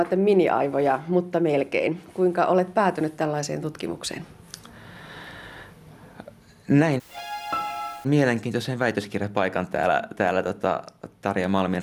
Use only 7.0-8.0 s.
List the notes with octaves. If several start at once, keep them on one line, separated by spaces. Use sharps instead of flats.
F5 G#5
E6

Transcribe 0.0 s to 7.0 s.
että miniaivoja, mutta melkein. Kuinka olet päätynyt tällaiseen tutkimukseen? Näin